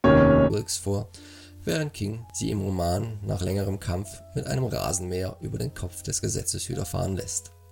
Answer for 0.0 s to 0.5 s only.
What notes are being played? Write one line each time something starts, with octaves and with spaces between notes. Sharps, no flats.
F1 D#2 D#3 C#4 C#5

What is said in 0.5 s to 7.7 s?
Wilkes vor, während King sie im Roman nach längerem Kampf mit einem Rasenmäher über den Kopf des Gesetzeshüter fahren lässt.